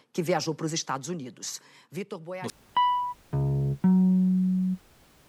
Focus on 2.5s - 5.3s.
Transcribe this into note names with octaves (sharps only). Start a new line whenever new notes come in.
B5
C#2
F#3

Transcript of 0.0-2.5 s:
que viajou para os Estados Unidos. No